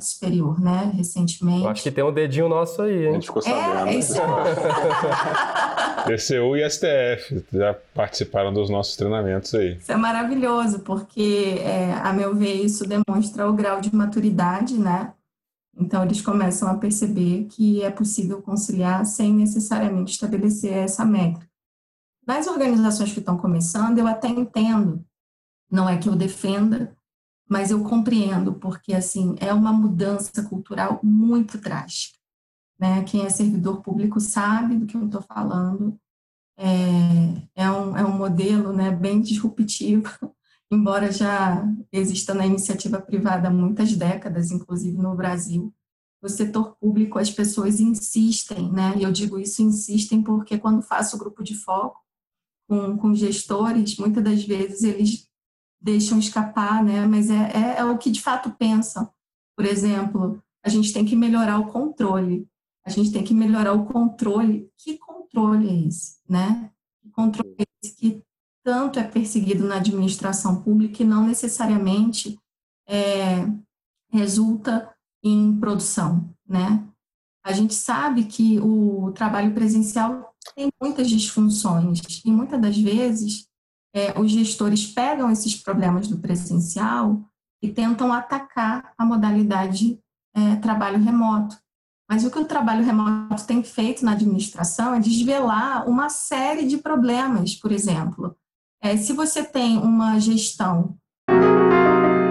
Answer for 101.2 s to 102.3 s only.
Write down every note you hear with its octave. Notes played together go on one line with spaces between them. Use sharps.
C3 F#3 A#3 F#4
G#4
F#4
F4
D#4
D#4